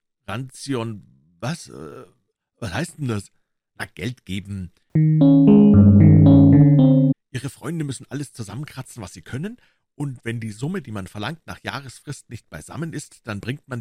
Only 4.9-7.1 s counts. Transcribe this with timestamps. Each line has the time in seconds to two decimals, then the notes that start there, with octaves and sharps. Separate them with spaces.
4.95 D#3
5.21 C#4
5.47 G#3
5.74 G2
6.00 D#3
6.26 C#4
6.53 D3
6.79 C4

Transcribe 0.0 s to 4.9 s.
Ranzion, was? Äh, was heißt denn das? Na, Geld geben.